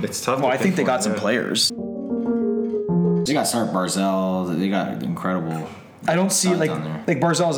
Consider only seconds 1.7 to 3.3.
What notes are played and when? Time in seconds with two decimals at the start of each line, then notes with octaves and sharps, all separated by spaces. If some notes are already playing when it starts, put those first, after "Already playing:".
Already playing: A#3
1.78 G3
1.94 C#4
2.10 A#3
2.26 A#3
2.41 G#3
2.57 G#4
2.73 G#4
2.89 F3
3.04 G#4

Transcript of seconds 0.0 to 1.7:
It's tough. Well, to I think they got pinpoint, some yeah. players.